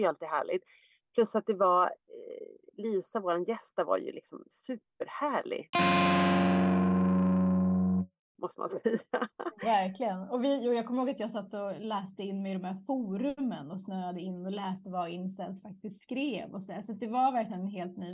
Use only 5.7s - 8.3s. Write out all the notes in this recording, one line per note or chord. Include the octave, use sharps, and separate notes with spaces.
F#2 F4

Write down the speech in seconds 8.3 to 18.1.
måste man säga. Verkligen. Och, vi, och jag kommer ihåg att jag satt och läste in med de här forumen och snöade in och läste vad Incels faktiskt skrev och så. Så det var verkligen en helt ny